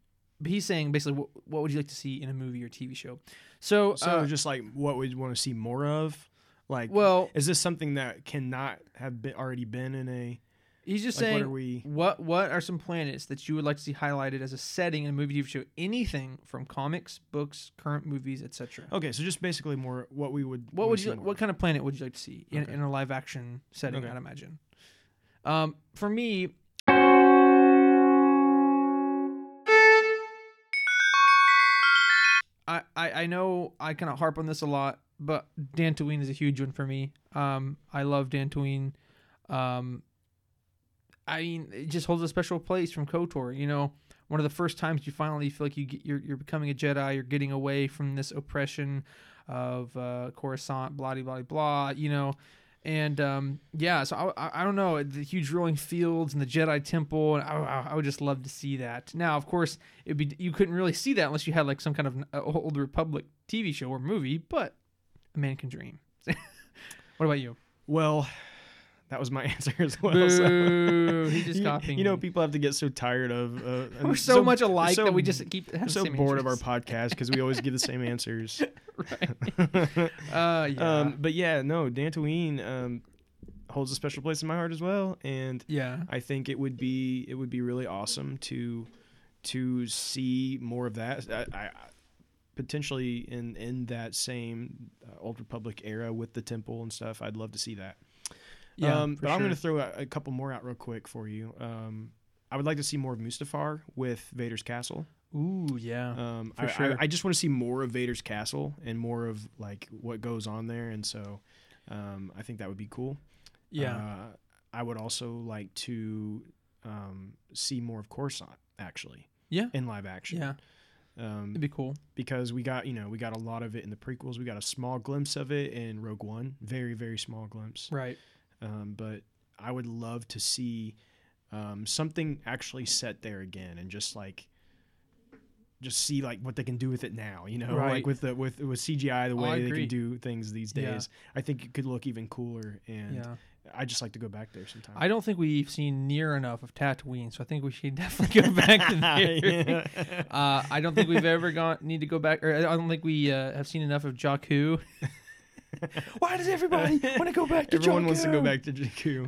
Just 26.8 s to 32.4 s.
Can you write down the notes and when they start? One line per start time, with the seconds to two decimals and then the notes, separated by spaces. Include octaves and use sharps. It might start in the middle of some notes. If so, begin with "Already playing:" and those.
26.88 C#4 F#4 C5
29.69 A4
30.73 C#7
30.87 F#6
31.00 G6
31.14 C#6
31.28 C#7
31.48 B6
31.59 C7
31.83 F6
31.95 G7
32.10 A6
32.24 D#7